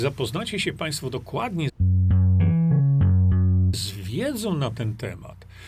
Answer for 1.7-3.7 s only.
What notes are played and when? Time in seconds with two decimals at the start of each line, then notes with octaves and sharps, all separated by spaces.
1.80 F#2
2.10 F#2
2.40 E3
2.71 C#3
3.01 F#2
3.31 F#2